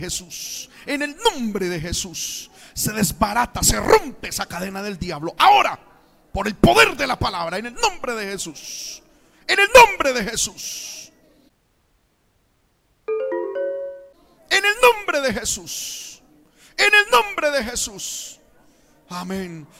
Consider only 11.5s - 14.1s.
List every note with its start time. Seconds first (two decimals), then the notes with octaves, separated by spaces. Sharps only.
13.08 A4
13.20 C5
13.32 F4
13.43 G4
13.55 C#5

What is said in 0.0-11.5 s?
Jesús, en el nombre de Jesús, se desbarata, se rompe esa cadena del diablo. Ahora, por el poder de la palabra, en el nombre de Jesús. En el nombre de Jesús.